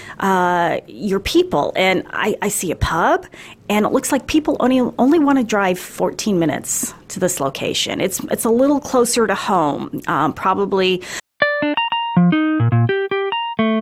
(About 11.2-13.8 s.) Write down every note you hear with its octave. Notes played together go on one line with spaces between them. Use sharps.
D5
D4
A#5
A#5
F3
D#4
A#2
A#2
G4
G4
A#5
A3